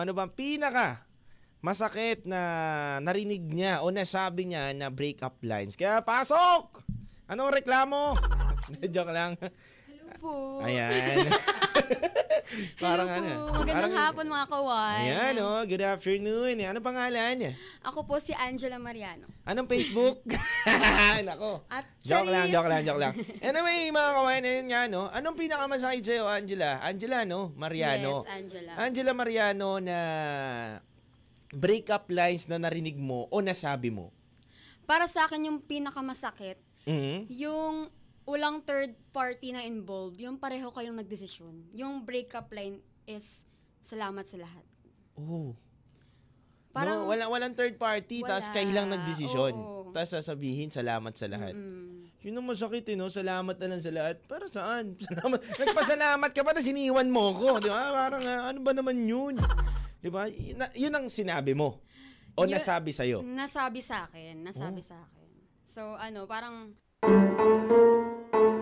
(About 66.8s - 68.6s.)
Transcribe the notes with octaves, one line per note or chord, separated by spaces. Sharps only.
A3
G3
A3
A#3
A3